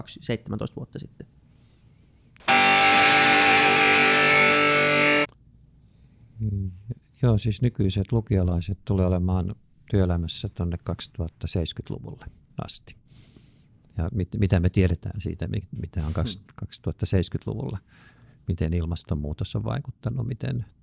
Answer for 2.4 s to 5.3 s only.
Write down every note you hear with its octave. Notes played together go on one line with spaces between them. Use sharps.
D3 G4